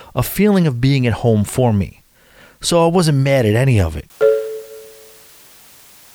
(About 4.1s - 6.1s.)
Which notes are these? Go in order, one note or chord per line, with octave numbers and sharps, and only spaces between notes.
A4 C#5